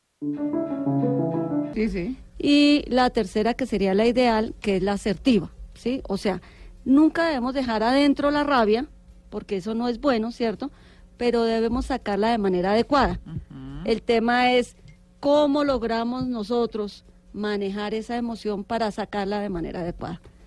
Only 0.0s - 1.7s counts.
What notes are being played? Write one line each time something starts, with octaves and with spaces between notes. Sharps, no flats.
D3
D4
E4
C#4
C#3
B3
E3
E4
D4